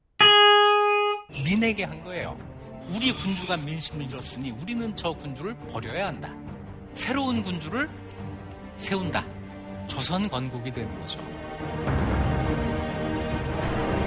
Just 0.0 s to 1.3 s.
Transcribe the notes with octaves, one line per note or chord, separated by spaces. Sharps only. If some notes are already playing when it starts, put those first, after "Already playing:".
G#4